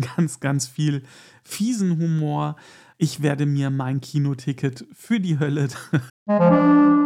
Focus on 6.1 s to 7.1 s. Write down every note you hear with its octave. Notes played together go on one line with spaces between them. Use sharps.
G#3
F3
D4